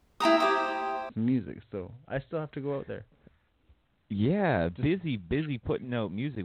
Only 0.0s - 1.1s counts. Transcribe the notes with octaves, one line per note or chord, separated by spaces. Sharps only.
E4 G5 A#5 D#6
G4 C5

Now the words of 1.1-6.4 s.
some music, so I still have to go out there. Yeah, busy, busy putting out music.